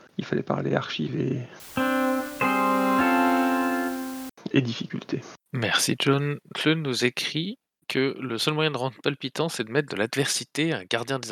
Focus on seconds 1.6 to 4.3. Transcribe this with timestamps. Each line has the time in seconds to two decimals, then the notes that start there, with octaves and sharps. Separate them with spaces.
1.77 C4 D4
2.41 G3 C4 G#4 C5
2.99 C#4 F4 A4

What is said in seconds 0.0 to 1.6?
il fallait parler archives et,